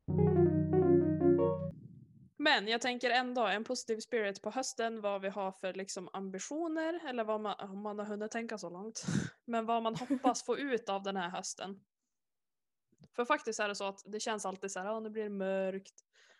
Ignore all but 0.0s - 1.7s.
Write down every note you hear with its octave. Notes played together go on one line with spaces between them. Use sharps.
F#2 D#3 F#3
G#4
F#4
F4
D#4
F#4
C#4 F4
D#4
C#4 F4
A#4 C#5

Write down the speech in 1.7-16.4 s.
men jag tänker ändå en positiv spirit på hösten, vad vi har för liksom ambitioner, eller vad man, om man har hunnit tänka så långt. Men vad man hoppas få ut av den här hösten. För faktiskt är det så att det känns alltid så här, ja nu blir det mörkt.